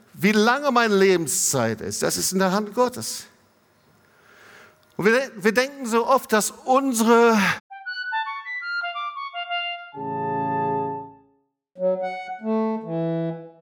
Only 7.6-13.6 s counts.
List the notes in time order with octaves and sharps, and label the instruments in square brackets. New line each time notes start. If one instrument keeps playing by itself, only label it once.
[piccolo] G5
F#6
A5
C#6
B6
F6
F5
D6
C#6
F5
F5
[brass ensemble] A1 C#3 G#4 A5
[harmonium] F#3
F#5
A3
E3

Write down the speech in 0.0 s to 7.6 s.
wie lange meine Lebenszeit ist, das ist in der Hand Gottes. Und wir, wir denken so oft, dass unsere,